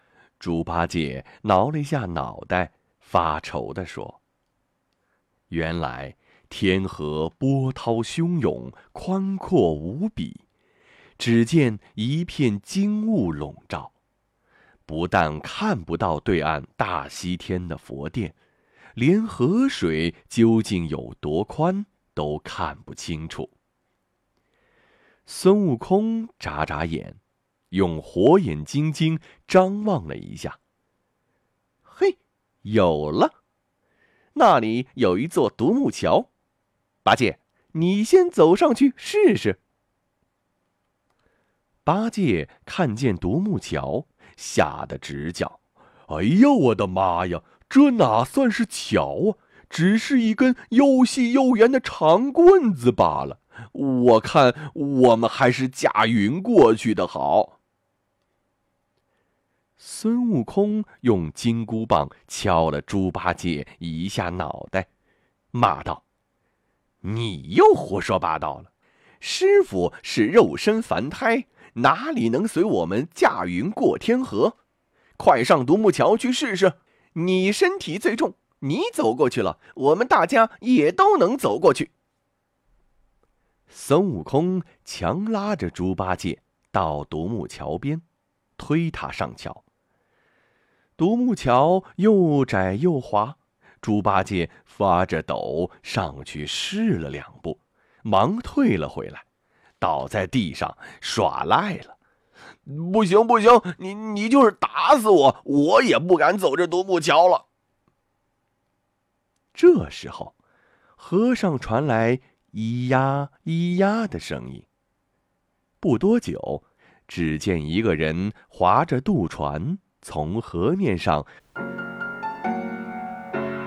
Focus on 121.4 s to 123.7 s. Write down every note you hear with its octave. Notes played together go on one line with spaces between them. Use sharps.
F2 C#3 F#3 A#3 F6
F6
F6
A5
A2 F#3 A#3 F#5
F#2 C#3 F#3 A3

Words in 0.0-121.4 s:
猪八戒挠了一下脑袋，发愁地说：“原来天河波涛汹涌，宽阔无比，只见一片金雾笼罩。”不但看不到对岸大西天的佛殿，连河水究竟有多宽都看不清楚。孙悟空眨眨眼，用火眼金睛张望了一下。嘿，有了！那里有一座独木桥，八戒，你先走上去试试。八戒看见独木桥。吓得直叫：“哎呀，我的妈呀！这哪算是桥啊？只是一根又细又圆的长棍子罢了。我看我们还是驾云过去的好。”孙悟空用金箍棒敲了猪八戒一下脑袋，骂道：“你又胡说八道了！师傅是肉身凡胎。”哪里能随我们驾云过天河？快上独木桥去试试！你身体最重，你走过去了，我们大家也都能走过去。孙悟空强拉着猪八戒到独木桥边，推他上桥。独木桥又窄又滑，猪八戒发着抖上去试了两步，忙退了回来。倒在地上耍赖了，不行不行，你你就是打死我，我也不敢走这独木桥了。这时候，河上传来咿呀咿呀的声音。不多久，只见一个人划着渡船从河面上